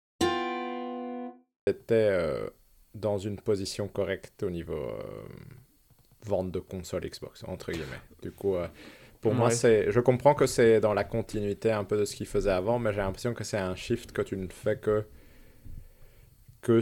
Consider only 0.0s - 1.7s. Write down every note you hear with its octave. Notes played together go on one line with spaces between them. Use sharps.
B3 F4 G5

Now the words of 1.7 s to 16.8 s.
étaient euh, dans une position correcte au niveau vente de console Xbox, entre guillemets. Du coup, euh, pour moi, c'est, je comprends que c'est dans la continuité un peu de ce qu'il faisait avant, mais j'ai l'impression que c'est un shift que tu ne fais que, que